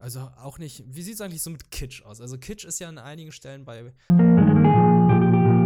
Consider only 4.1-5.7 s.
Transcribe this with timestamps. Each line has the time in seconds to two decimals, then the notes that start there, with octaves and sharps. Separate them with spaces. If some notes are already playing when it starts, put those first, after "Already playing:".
Already playing: F3
4.19 A#3
4.37 G2 G#3
4.41 D#3
4.47 G#3
4.56 A#3
4.65 G#4
4.74 A#2 F3
5.09 A#2 F3 G4
5.21 G4
5.33 G4
5.45 A#2 F3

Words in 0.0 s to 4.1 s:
Also auch nicht, wie sieht es eigentlich so mit Kitsch aus? Also Kitsch ist ja an einigen Stellen bei